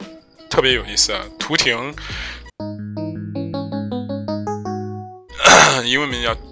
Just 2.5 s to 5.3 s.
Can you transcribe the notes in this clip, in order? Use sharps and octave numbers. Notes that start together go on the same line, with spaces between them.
G#2 D#4
G#2
E3 D#4
G#2
E3 C#4
G#2 C#4
G#2 C#4
G#2 B3
G#2 C#4
G#2 D#4
G#2 G#4
G#2 F#4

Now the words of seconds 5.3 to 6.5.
英文名叫